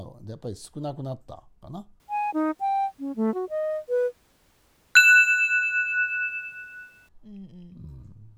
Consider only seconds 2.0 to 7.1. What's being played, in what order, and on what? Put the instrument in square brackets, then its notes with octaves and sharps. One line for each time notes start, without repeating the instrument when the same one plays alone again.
[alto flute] G#5
D#4
G5
C#4
A3
F#4
D#5
B4
[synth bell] F#6 E7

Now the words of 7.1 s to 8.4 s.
うんうん。